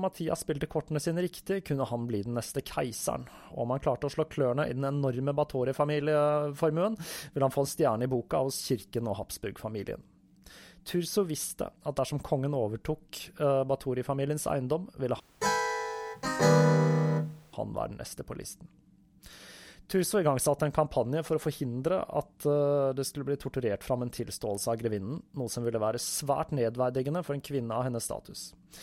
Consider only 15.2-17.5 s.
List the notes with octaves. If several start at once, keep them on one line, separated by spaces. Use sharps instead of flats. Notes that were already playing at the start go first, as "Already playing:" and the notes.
A4 B4 E5 G5 G#5
C4 D#4
D#2 G3 B3 B4 G#5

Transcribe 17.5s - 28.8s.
han være den neste på listen. Turso igangsatte en kampanje for å forhindre at uh, det skulle bli torturert fram en tilståelse av grevinnen, noe som ville være svært nedverdigende for en kvinne av hennes status.